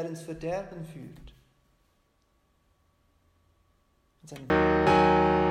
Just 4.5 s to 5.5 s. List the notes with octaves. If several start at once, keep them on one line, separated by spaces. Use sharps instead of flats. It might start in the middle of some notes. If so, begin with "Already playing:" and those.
Already playing: D#2 D#3 F#3
D#3 F#3 G#5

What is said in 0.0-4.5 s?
ins Verderben führt? Und seinen